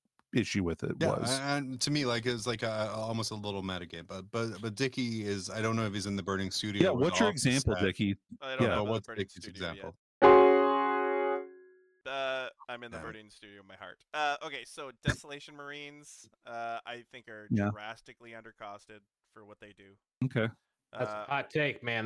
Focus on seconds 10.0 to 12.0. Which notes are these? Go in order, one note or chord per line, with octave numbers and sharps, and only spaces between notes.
C#4 F#4 G#4 C6